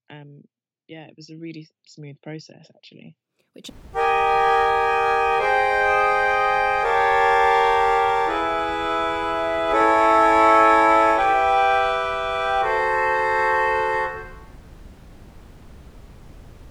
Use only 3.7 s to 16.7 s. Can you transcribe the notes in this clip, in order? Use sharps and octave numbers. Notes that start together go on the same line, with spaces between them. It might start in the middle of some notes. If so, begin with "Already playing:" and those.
G4 A#4 D#5 G#5
G#4 C5 D#5 G5
G4 A#4 C#5 F5 A5
E4 G#4 B4 E5
C#4 E4 A4 C#5
G4 B4 E5 G5
F#4 A4 C5